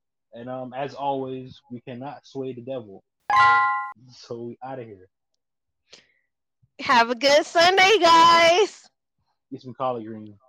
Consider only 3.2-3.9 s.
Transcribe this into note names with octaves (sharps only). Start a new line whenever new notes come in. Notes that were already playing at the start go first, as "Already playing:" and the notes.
G#5 C6 F6 B6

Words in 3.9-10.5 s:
So we out of here. Have a good Sunday, guys. Get some collard greens.